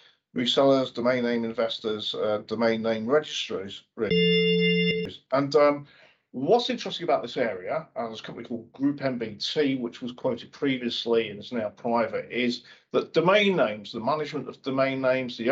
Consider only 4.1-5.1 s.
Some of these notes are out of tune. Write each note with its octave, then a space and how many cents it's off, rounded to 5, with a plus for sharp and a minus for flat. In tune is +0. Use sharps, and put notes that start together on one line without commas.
F3 +0 A4 +0